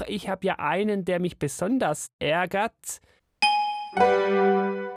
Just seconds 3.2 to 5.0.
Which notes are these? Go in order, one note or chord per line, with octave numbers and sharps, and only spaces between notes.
G#5 G7
G3 B4 F#5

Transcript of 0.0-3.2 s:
Ich habe ja einen, der mich besonders ärgert.